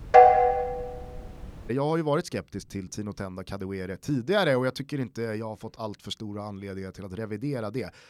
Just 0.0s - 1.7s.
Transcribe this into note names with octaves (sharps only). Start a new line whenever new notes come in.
B4 D#5 F#5 G5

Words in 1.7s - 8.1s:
Jag har ju varit skeptisk till Tino Tenda Kadewere tidigare och jag tycker inte jag har fått allt för stora anledningar till att revidera det.